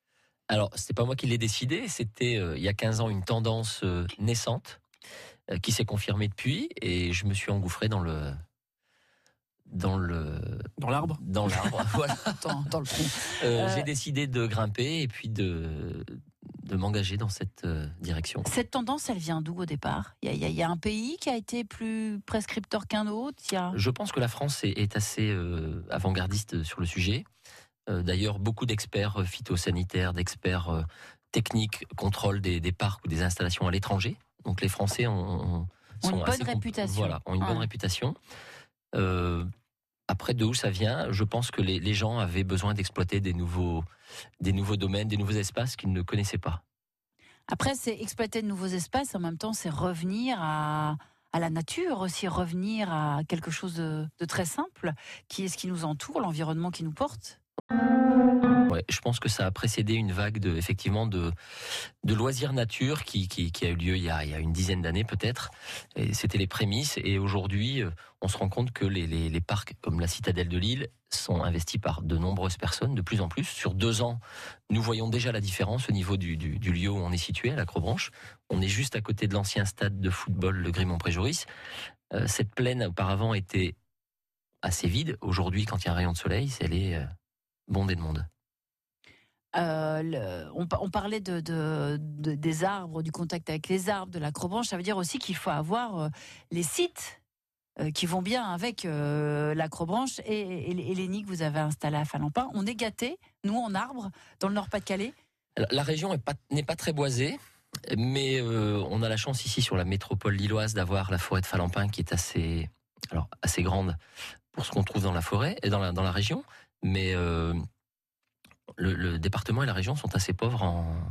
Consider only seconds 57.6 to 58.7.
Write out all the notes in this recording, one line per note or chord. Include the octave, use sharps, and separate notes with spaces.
A#3 C4
B3
B3